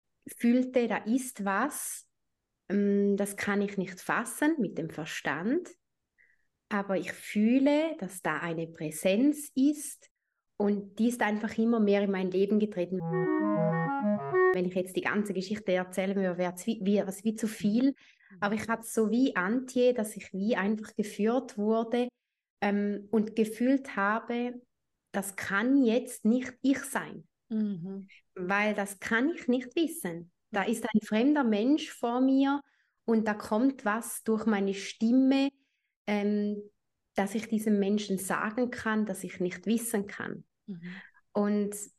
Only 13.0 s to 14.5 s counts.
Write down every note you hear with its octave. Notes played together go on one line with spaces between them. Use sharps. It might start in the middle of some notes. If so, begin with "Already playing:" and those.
Already playing: E3
F#4
D#4
G#3
E3
F#4
C#4
G#3
C#3
F#4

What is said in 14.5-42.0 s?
Wenn ich jetzt die ganze Geschichte erzählen würde, wäre es wie, wie, wie zu viel. Aber ich hatte so wie Antje, dass ich wie einfach geführt wurde ähm, und gefühlt habe, das kann jetzt nicht ich sein. Mhm. Weil das kann ich nicht wissen. Da ist ein fremder Mensch vor mir und da kommt was durch meine Stimme, ähm, dass ich diesem Menschen sagen kann, dass ich nicht wissen kann. Mhm. Und